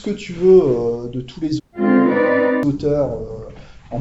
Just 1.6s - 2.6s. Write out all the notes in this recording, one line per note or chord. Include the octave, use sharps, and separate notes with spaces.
D3 G#3 C4 F4
C4 D#4 B4 D5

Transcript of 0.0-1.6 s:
que tu veux de tous les